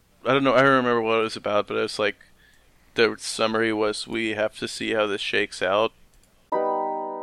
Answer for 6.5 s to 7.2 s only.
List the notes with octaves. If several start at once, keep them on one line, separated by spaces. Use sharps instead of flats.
G3 B3 D#4 B5